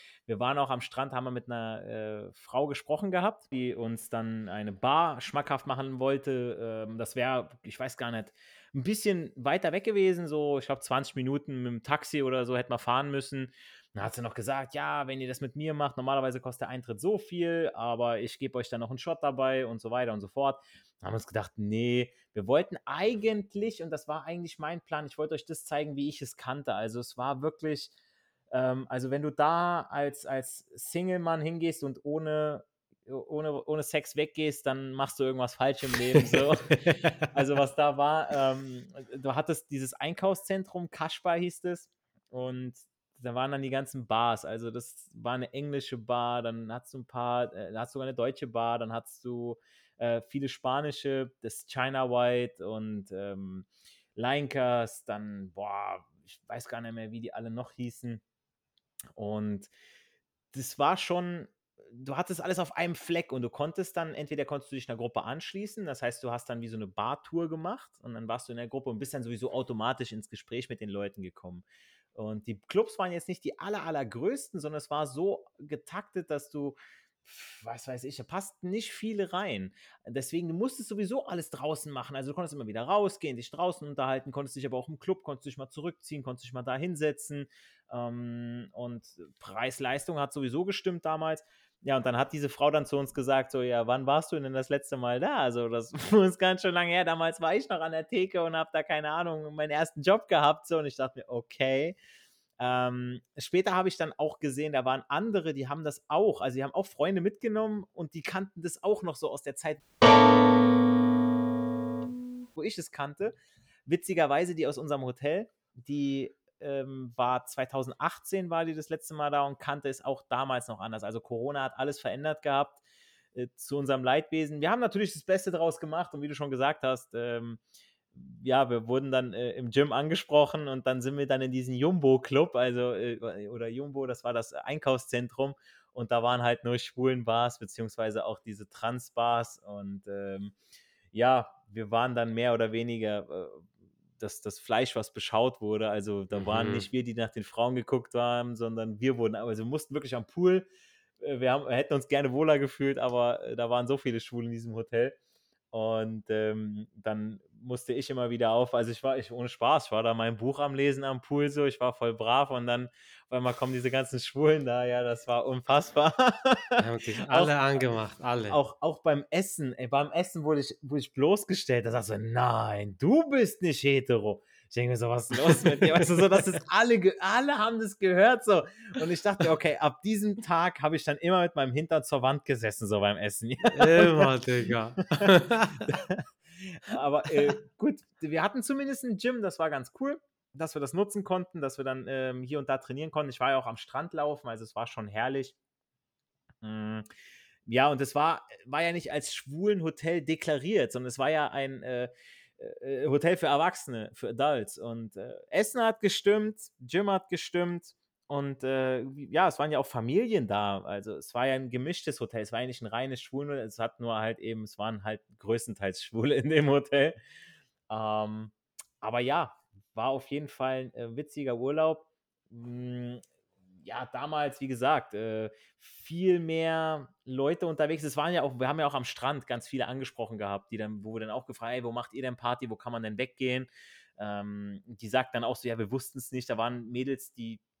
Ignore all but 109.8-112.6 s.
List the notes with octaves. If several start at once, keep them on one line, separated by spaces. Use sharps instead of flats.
A2 A#3 B3 D4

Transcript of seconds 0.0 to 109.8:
wir waren auch am Strand, haben wir mit einer äh, Frau gesprochen gehabt, die uns dann eine Bar schmackhaft machen wollte. Ähm, das wäre, ich weiß gar nicht, ein bisschen weiter weg gewesen, so, ich glaube, 20 Minuten mit dem Taxi oder so hätten wir fahren müssen. Dann hat sie noch gesagt, ja, wenn ihr das mit mir macht, normalerweise kostet der Eintritt so viel, aber ich gebe euch dann noch einen Shot dabei und so weiter und so fort. Dann haben wir uns gedacht, nee, wir wollten eigentlich, und das war eigentlich mein Plan, ich wollte euch das zeigen, wie ich es kannte. Also es war wirklich ähm, also wenn du da als, als Single-Mann hingehst und ohne, ohne, ohne Sex weggehst, dann machst du irgendwas falsch im Leben. So. also was da war, ähm, du hattest dieses Einkaufszentrum, Kaschbar hieß es, und da waren dann die ganzen Bars. Also das war eine englische Bar, dann hast du ein paar, äh, hast sogar eine deutsche Bar, dann hast du äh, viele spanische, das China White und ähm, Linekers, dann, boah, ich weiß gar nicht mehr, wie die alle noch hießen. Und das war schon, du hattest alles auf einem Fleck und du konntest dann, entweder konntest du dich einer Gruppe anschließen, das heißt, du hast dann wie so eine Bartour gemacht und dann warst du in der Gruppe und bist dann sowieso automatisch ins Gespräch mit den Leuten gekommen. Und die Clubs waren jetzt nicht die aller, allergrößten, sondern es war so getaktet, dass du was weiß ich, da passt nicht viele rein. Deswegen, du sowieso alles draußen machen. Also du konntest immer wieder rausgehen, dich draußen unterhalten, konntest dich aber auch im Club, konntest dich mal zurückziehen, konntest dich mal da hinsetzen. Ähm, und Preis-Leistung hat sowieso gestimmt damals. Ja, und dann hat diese Frau dann zu uns gesagt, so, ja, wann warst du denn das letzte Mal da? Also, das ist ganz schön lange her. Damals war ich noch an der Theke und habe da, keine Ahnung, meinen ersten Job gehabt. So, und ich dachte mir, okay, ähm, später habe ich dann auch gesehen, da waren andere, die haben das auch, also die haben auch Freunde mitgenommen und die kannten das auch noch so aus der Zeit,